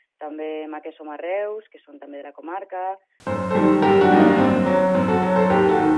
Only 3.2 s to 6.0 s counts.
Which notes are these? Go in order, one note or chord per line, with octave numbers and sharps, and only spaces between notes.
F#2 C5
D#3 G3 A4 C5
F#2 G4 A#4
D4 F#4
D#3 G3 D#4
A#3 D4
D4
F#2 C4
F#3
F#2 C4
F#4 A4
F#3
A4 C5
D#2 G4 A#4
F#4 A4
D#3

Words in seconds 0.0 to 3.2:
també Maqueso Marreus, que són també de la comarca,